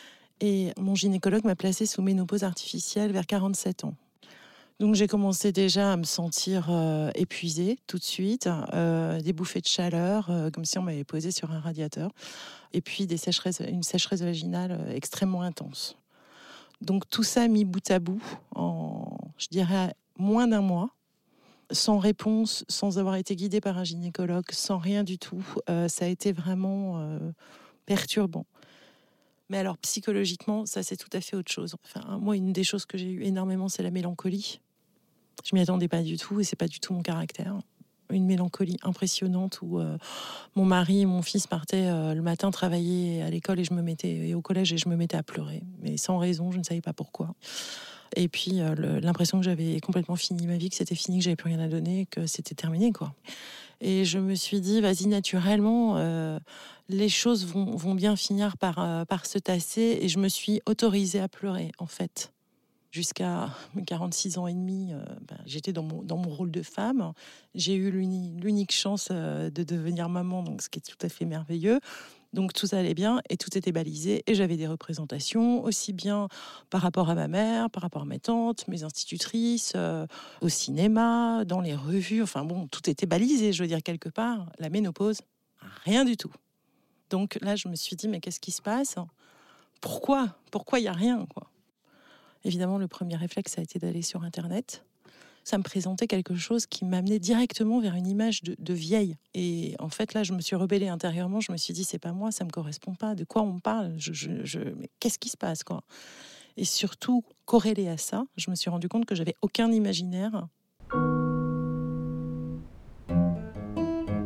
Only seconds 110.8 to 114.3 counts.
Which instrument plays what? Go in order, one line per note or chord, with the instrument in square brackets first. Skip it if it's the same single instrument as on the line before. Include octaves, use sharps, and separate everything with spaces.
[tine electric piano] D#3 B3 B4 C#6 F6
[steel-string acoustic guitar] F2
A3
G#2
E4
G#2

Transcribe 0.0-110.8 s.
Et mon gynécologue m'a placée sous ménopause artificielle vers 47 ans. Donc j'ai commencé déjà à me sentir euh, épuisée tout de suite, euh, des bouffées de chaleur, comme si on m'avait posé sur un radiateur, et puis des sécheresses, une sécheresse vaginale extrêmement intense. Donc tout ça mis bout à bout en, je dirais, moins d'un mois sans réponse, sans avoir été guidée par un gynécologue, sans rien du tout. Euh, ça a été vraiment euh, perturbant. Mais alors psychologiquement, ça c'est tout à fait autre chose. Enfin, moi, une des choses que j'ai eu énormément, c'est la mélancolie. Je m'y attendais pas du tout et c'est pas du tout mon caractère. Une mélancolie impressionnante où euh, mon mari et mon fils partaient le matin travailler à l'école et je me mettais et au collège et je me mettais à pleurer, mais sans raison, je ne savais pas pourquoi. Et puis euh, l'impression que j'avais complètement fini ma vie, que c'était fini, que j'avais plus rien à donner, que c'était terminé, quoi. Et je me suis dit, vas-y, naturellement, euh, les choses vont, vont, bien finir par, euh, par se tasser. Et je me suis autorisée à pleurer, en fait. Jusqu'à mes 46 ans et demi, ben, j'étais dans mon, dans mon rôle de femme. J'ai eu l'unique chance de devenir maman, donc ce qui est tout à fait merveilleux. Donc tout allait bien et tout était balisé et j'avais des représentations aussi bien par rapport à ma mère, par rapport à mes tantes, mes institutrices, euh, au cinéma, dans les revues. Enfin bon, tout était balisé, je veux dire quelque part. La ménopause, rien du tout. Donc là, je me suis dit mais qu'est-ce qui se passe? Pourquoi? Pourquoi il y a rien Évidemment, le premier réflexe a été d'aller sur Internet ça me présentait quelque chose qui m'amenait directement vers une image de, vieille. Et en fait, là, je me suis rebellée intérieurement. Je me suis dit, c'est pas moi, ça me correspond pas. De quoi on parle? Mais qu'est-ce qui se passe, Et surtout, corrélé à ça, je me suis rendu compte que j'avais aucun imaginaire